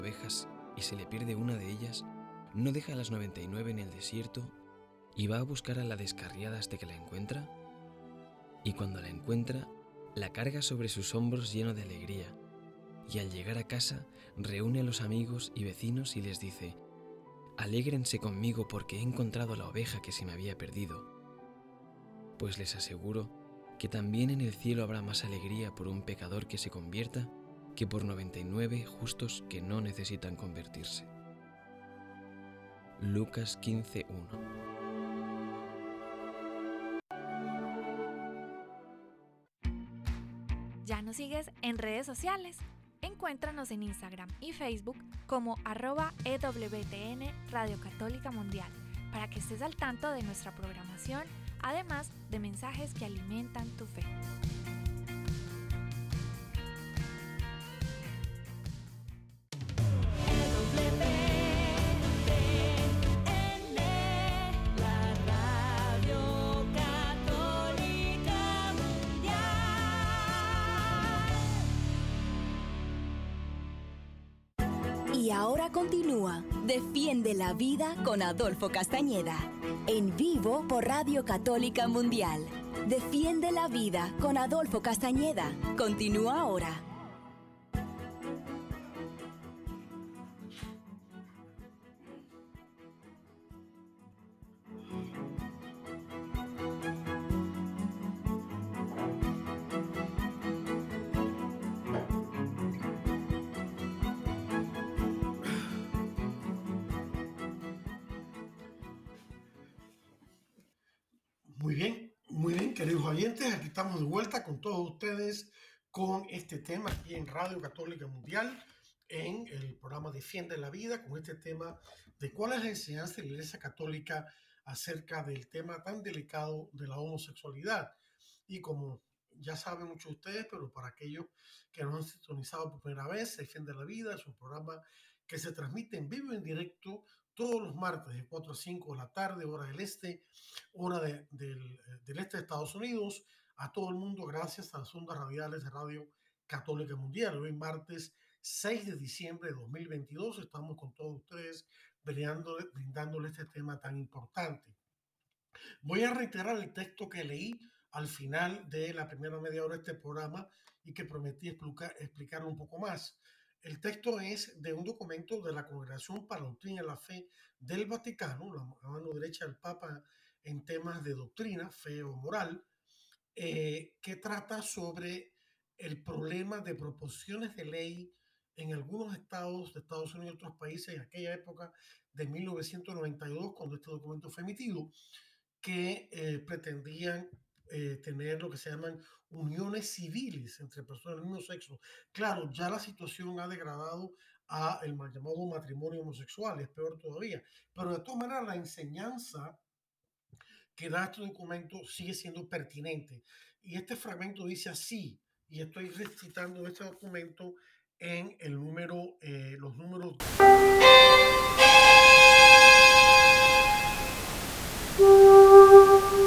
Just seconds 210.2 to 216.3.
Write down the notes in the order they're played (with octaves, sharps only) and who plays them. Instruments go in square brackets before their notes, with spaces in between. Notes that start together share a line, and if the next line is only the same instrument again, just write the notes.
[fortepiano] G4
[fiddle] C5 D5
C5 G#5
[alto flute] G4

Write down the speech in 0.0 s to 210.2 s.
ovejas y se le pierde una de ellas, no deja las noventa y nueve en el desierto y va a buscar a la descarriada hasta que la encuentra? Y cuando la encuentra, la carga sobre sus hombros lleno de alegría, y al llegar a casa reúne a los amigos y vecinos y les dice, Alégrense conmigo porque he encontrado la oveja que se me había perdido. Pues les aseguro que también en el cielo habrá más alegría por un pecador que se convierta que por 99 justos que no necesitan convertirse. Lucas 15.1 ¿Ya nos sigues en redes sociales? Encuéntranos en Instagram y Facebook como arroba EWTN Radio Católica Mundial para que estés al tanto de nuestra programación además de mensajes que alimentan tu fe. Y ahora continúa Defiende la Vida con Adolfo Castañeda. En vivo por Radio Católica Mundial. Defiende la Vida con Adolfo Castañeda. Continúa ahora. Aquí estamos de vuelta con todos ustedes con este tema aquí en Radio Católica Mundial, en el programa Defiende la Vida, con este tema de cuál es la enseñanza de la Iglesia Católica acerca del tema tan delicado de la homosexualidad. Y como ya saben muchos de ustedes, pero para aquellos que no han sintonizado por primera vez, Defiende la Vida es un programa que se transmite en vivo en directo todos los martes de 4 a 5 de la tarde, hora del este, hora del, del, este de Estados Unidos, a todo el mundo gracias a las ondas radiales de Radio Católica Mundial. Hoy martes 6 de diciembre de 2022 estamos con todos ustedes brindándole este tema tan importante. Voy a reiterar el texto que leí al final de la primera media hora de este programa y que prometí explicar un poco más. El texto es de un documento de la Congregación para la Doctrina y la Fe del Vaticano, la mano derecha del Papa en temas de doctrina, fe o moral, eh, que trata sobre el problema de proposiciones de ley en algunos estados de Estados Unidos y otros países en aquella época de 1992, cuando este documento fue emitido, que eh, pretendían eh, tener lo que se llaman uniones civiles entre personas del mismo sexo. Claro, ya la situación ha degradado a el mal llamado matrimonio homosexual, es peor todavía, pero de todas maneras la enseñanza que da este documento sigue siendo pertinente. Y este fragmento dice así, y estoy recitando este documento en el número, eh, los números